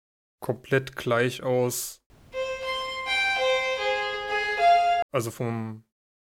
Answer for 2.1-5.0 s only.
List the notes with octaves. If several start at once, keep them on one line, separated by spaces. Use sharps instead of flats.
C5
C6
G5
C5
G#4
G#4
F5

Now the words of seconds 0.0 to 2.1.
komplett gleich aus.